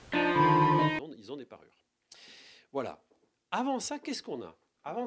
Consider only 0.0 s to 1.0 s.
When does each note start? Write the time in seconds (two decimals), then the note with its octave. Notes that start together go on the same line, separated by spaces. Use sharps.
0.13 F3 D4 D#4
0.35 D3 D#3 B5
0.79 D#4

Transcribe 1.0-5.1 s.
ont, ils ont des parures. Voilà. Avant ça, qu'est-ce qu'on a? Avant